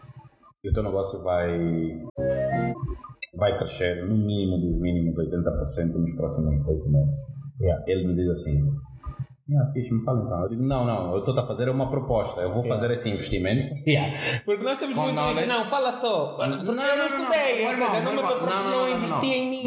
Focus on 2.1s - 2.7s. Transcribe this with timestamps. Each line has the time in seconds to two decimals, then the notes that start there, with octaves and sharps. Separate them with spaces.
2.17 C2 C#5
2.34 D#5
2.51 C3 F3 A#3 F5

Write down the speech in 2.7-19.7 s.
vai crescer no mínimo dos mínimos 80% nos próximos 8 meses. Yeah. Ele me diz assim: ah, fixe, me fala então. Eu digo: não, não, eu estou a fazer uma proposta, eu vou fazer esse investimento. Yeah. Porque nós temos muito knowledge. isso. Não, fala só. Porque eu não estudei. ou seja, não, me não, investi em mim.